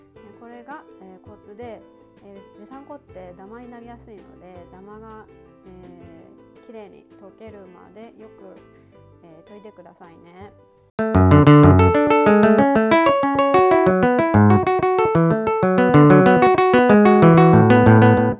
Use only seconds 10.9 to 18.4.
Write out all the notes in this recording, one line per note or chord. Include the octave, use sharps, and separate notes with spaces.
A3
F#2
D3
D3
F#2
A4
D4
A4
G#3
A3
C#4
A3
E4
C#5
C#4
C#5
F#4
E4
F#3
B3
E4
G#2
F#4
F#4
F#4
A4
E3
A3
A4
F#3
B3
D3
F#3
B3
F#4
F#4
B3
G#3
F#4
E3
F#4
A2
B3
A2
B3
A2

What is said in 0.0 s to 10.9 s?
これが、えー、コツで、えー、ベサン粉ってダマになりやすいのでダマが、えー、きれいに溶けるまでよくえー、研いでくださいね。